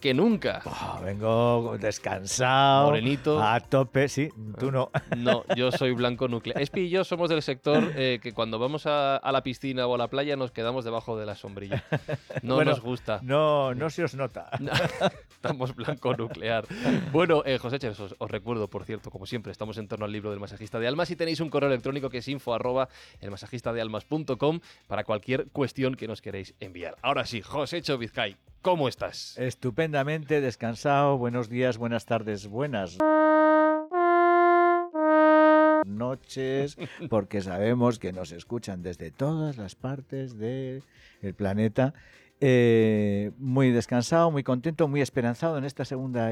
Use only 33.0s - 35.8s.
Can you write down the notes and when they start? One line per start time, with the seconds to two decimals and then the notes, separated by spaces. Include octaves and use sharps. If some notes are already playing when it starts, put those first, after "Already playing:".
Already playing: D#4
33.94 F4
34.96 D#4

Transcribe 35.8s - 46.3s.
noches, porque sabemos que nos escuchan desde todas las partes del planeta. Eh, muy descansado, muy contento, muy esperanzado en esta segunda